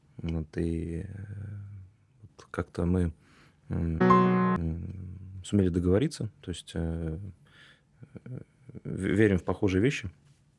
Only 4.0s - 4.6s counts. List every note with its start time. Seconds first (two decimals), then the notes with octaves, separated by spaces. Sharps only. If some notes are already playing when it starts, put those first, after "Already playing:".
Already playing: B2 F#3
4.10 C6